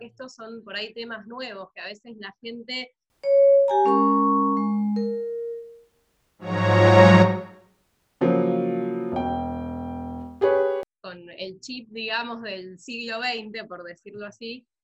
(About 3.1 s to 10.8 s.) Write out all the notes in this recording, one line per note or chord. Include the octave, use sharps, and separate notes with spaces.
C#5
G4 G#5 A#5
G#3 C#4 A#4 A#5 C#6
G#3
A#4
G#2 F3 F#3 C#5 A#5
C#3 F3 F#3 A#3
E1 G5
G4 G#4 B4 C#5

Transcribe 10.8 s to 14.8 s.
con el chip, digamos, del siglo XX, por decirlo así,